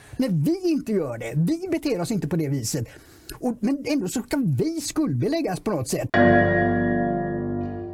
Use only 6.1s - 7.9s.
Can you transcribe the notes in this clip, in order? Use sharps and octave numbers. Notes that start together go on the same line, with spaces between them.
G1 F3 D5 F5 G#6 A#6